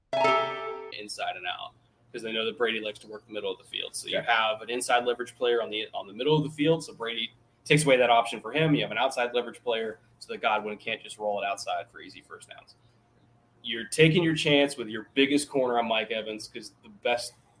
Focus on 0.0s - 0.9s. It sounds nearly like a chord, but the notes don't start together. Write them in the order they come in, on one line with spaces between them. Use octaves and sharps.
E5 G#5 A#5 A4 G4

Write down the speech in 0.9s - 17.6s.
inside and out because they know that Brady likes to work the middle of the field. So you Yeah. have an inside leverage player on the on the middle of the field, so Brady takes away that option for him. You have an outside leverage player so that Godwin can't just roll it outside for easy first downs. You're taking your chance with your biggest corner on Mike Evans because the best